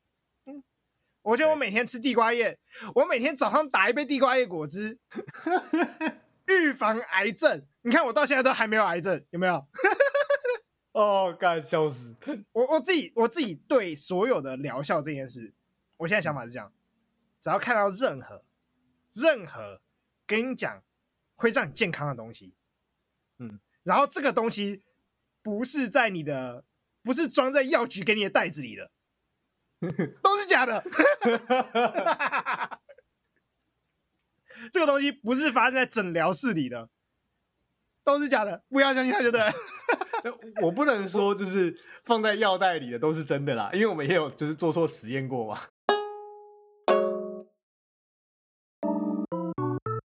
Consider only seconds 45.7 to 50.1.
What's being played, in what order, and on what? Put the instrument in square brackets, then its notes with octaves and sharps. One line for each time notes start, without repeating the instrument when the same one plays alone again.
[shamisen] G#4
F#3 G#3 C#5
[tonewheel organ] G3 A3 D4 D#4
F3 E4
B2 D4 F#4
A#2 A4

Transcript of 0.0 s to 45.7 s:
嗯，我觉得我每天吃地瓜叶，我每天早上打一杯地瓜叶果汁。预防癌症，你看我到现在都还没有癌症，有没有？哦，干笑死！我我自己我自己对所有的疗效这件事，我现在想法是这样：只要看到任何任何跟你讲会让你健康的东西，嗯，然后这个东西不是在你的，不是装在药局给你的袋子里的，都是假的。这个东西不是发生在诊疗室里的，都是假的，不要相信他就对了。我不能说就是放在药袋里的都是真的啦，因为我们也有就是做错实验过嘛。